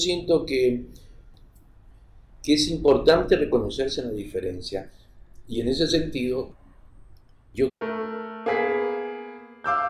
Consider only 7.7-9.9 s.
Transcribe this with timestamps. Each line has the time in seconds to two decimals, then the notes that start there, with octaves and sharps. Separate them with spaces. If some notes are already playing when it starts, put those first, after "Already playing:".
7.81 A3 A#4
8.46 A#3 B3 G#4 B6
9.64 F5 D6 E6 G6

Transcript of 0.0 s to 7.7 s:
siento que, que es importante reconocerse en la diferencia. Y en ese sentido, yo